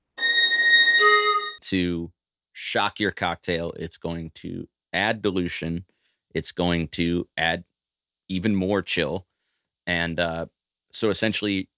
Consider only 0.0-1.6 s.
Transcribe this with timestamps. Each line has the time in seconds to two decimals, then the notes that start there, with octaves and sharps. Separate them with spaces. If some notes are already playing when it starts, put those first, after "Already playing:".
0.19 A#6
0.99 G#4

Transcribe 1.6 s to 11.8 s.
to shock your cocktail. It's going to add dilution. It's going to add even more chill. And uh, so essentially,